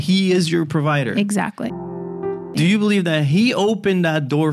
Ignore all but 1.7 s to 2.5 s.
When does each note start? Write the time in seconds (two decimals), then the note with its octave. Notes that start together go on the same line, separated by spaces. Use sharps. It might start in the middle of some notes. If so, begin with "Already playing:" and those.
Already playing: C2 C3 F3
2.23 G4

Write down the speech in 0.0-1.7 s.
He is your provider? Exactly.